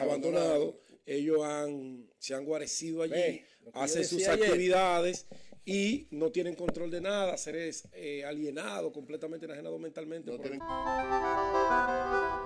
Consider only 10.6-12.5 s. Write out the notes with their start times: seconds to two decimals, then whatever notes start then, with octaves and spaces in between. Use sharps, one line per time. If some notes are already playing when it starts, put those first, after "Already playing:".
Already playing: E4
10.68 C4 C6
10.85 C4 A5
10.98 G4 G5
11.11 A5
11.19 E4 F#5
11.36 G4 D5
11.53 E4 C5
11.70 B3 B4
11.87 B3 C5
12.04 G4
12.12 B4
12.21 E4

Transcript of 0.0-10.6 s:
abandonado, ellos han, se han guarecido allí, Ve, hacen sus ayer. actividades y no tienen control de nada, seres eh, alienados, completamente enajenados mentalmente No por el